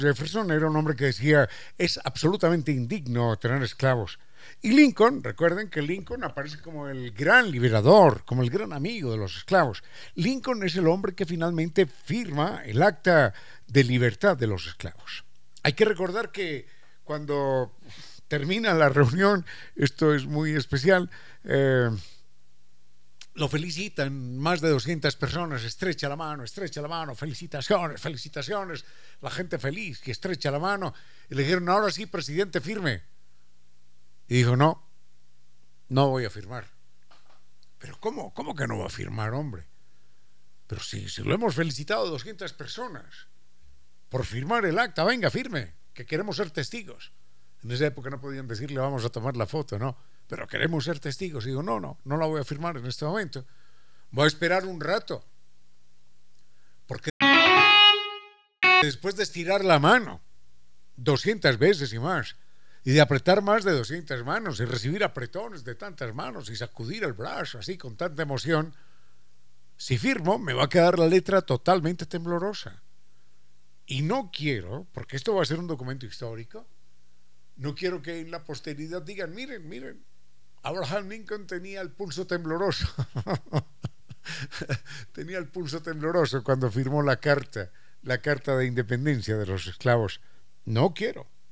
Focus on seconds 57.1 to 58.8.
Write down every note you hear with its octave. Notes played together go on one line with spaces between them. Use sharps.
C#4
E4
F#4
G#4
F#4